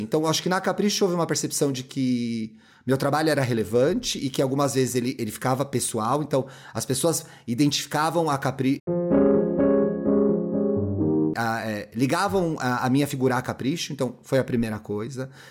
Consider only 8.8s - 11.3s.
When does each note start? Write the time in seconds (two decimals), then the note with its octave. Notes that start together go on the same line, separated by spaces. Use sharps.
8.87 F3
9.10 G#3 C#4 G4 C#5
9.34 F3
9.58 G#3 C#4 G4 C#5
9.81 F3
10.05 G#3 C#4 G4 C#5
10.28 F3
10.52 G#3 C#4 G4 C#5
10.75 G2
10.98 D#3 A#3 D#4 G4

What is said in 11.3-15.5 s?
A, é, ligavam a, a minha figura a Capricho. Então, foi a primeira coisa.